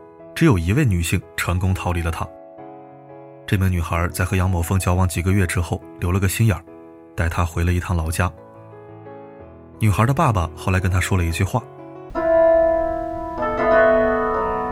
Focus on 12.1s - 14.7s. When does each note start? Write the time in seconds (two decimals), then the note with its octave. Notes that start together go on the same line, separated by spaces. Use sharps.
12.15 E4 F4 B4
13.38 B2 A4
13.57 B3 F4 A4 E5
13.71 B3 F#4
14.34 F#3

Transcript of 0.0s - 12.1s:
只有一位女性成功逃离了他。这名女孩在和杨某峰交往几个月之后，留了个心眼儿，带他回了一趟老家。女孩的爸爸后来跟他说了一句话。